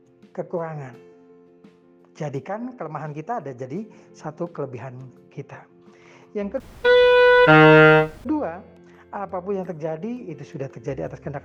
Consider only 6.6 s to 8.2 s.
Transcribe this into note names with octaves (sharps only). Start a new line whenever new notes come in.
B4
D#3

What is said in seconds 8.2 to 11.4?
kedua, apa pun yang terjadi itu sudah terjadi atas kehendak